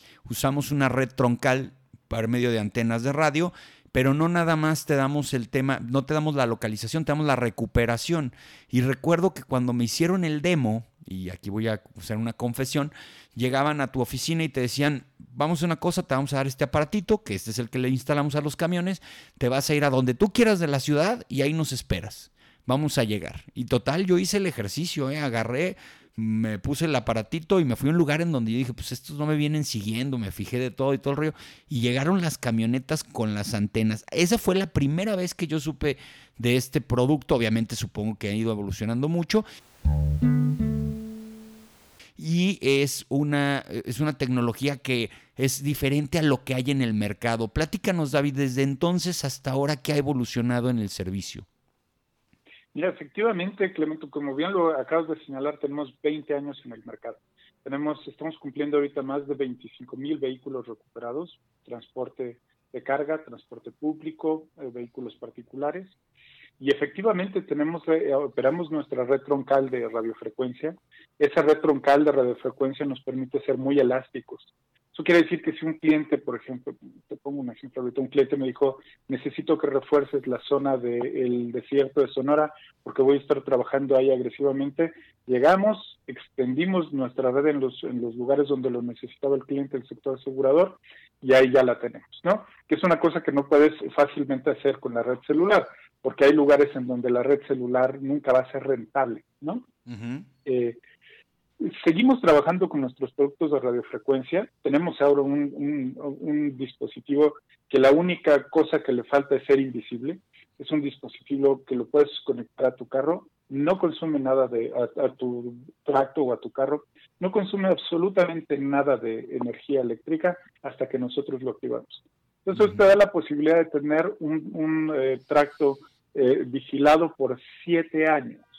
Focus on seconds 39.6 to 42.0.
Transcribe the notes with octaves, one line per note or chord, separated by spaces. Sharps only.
D2
D3 B3
D2 A3